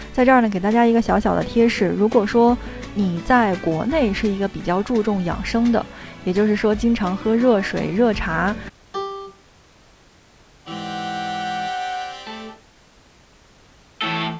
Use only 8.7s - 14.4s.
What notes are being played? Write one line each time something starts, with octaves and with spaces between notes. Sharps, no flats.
G4
G#2 E3 C4 G4 D5 F#5
A3 A4
A2 E3 A4